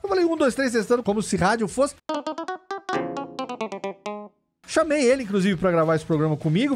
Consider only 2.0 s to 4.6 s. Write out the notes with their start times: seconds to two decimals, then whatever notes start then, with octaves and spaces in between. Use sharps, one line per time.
2.09 D#4
2.14 D4
2.27 D#4
2.38 E4
2.48 F#4
2.71 G4
2.89 F#4
2.93 E2 C#3 F3 G4
3.17 C#4
3.39 C4
3.49 B3
3.61 A3
3.72 G3
3.84 G3
4.06 G#3